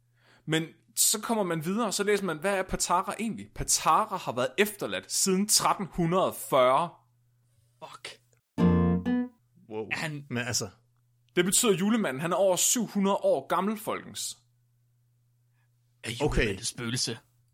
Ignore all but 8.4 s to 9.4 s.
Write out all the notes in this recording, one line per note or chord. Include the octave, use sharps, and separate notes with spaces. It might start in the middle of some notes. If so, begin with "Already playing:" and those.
F2 F3 A#3 D4
B3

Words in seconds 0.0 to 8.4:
Men så kommer man videre, og så læser man, hvad er Patara egentlig? Patara har været efterladt siden 1340. Fuck.